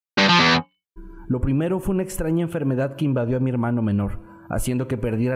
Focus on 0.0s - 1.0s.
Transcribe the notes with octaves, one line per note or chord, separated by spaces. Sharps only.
G2
F3
E2